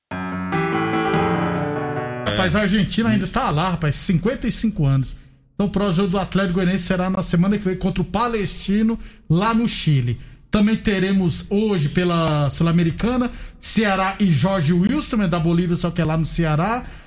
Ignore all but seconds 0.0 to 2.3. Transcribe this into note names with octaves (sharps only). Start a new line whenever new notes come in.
F#2
F#2
E3 G4
A2
A2
G4
F2 G#4
D3
D3
B2
B2